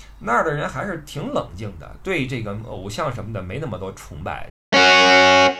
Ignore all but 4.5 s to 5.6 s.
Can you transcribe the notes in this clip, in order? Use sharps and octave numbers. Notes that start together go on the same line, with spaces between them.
C#4 F#4